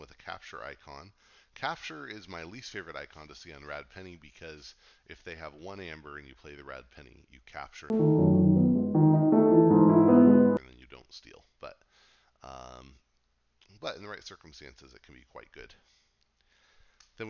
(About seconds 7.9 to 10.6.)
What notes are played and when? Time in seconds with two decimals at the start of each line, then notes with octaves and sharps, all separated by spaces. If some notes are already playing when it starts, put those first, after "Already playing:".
Already playing: A3
7.99 D#3
8.18 F#2
8.37 D#3
8.56 B3
8.75 G#3
8.95 D#3
9.13 D#4
9.32 A3
9.51 E3
9.70 G#2
9.89 E4
10.08 B3
10.27 G#3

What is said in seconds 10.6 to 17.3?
and then you don't steal. But um, but in the right circumstances, it can be quite good. Then